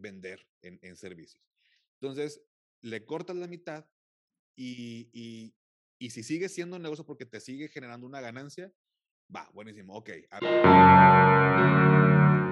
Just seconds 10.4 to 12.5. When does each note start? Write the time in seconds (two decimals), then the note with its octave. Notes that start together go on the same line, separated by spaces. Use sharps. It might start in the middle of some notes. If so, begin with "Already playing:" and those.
10.42 F4 A#4 D#5
10.64 F#2 C#3 G#3 A5
11.56 D2 F#4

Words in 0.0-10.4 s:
vender en, servicios? Entonces, le cortas la mitad y, y, si sigue siendo un negocio porque te sigue generando una ganancia, va, buenísimo, ok, a